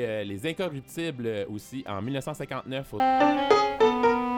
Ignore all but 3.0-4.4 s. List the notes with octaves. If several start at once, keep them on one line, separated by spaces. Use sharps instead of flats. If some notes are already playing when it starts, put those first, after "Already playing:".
Already playing: C4
D4
C#4
G#4
B3 A4
A#4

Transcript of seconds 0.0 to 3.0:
euh, Les Incorruptibles euh, aussi en 1959 aux